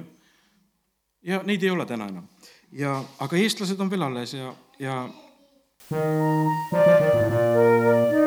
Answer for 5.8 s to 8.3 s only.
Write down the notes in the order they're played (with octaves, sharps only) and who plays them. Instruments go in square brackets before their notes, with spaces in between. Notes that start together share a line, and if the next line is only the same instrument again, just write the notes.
[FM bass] D#3 [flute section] D#5
[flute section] A#5
A#5
[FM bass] F3 [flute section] D5
[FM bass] F3
[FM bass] D#3 [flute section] D5
[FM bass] A#2
A2
[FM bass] A#2 [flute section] D5
[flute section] A#4
D5
D#4